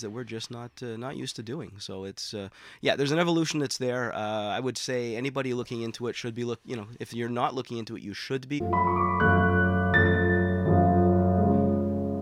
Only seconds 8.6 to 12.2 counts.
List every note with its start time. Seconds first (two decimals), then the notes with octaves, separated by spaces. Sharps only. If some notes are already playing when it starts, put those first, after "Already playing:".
Already playing: F#2 F3 A3 F4
8.73 B5
8.87 C#6
8.96 D6
9.20 F#2 F3 A3 F4 F#6
9.93 F#2 F3 A3 F4 A6
10.65 F#2 F3 A3 F4
11.38 C#3 F3 G#3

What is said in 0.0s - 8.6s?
that we're just not uh, not used to doing. So it's uh, yeah, there's an evolution that's there. I would say anybody looking into it should be look. You know, if you're not looking into it, you should be,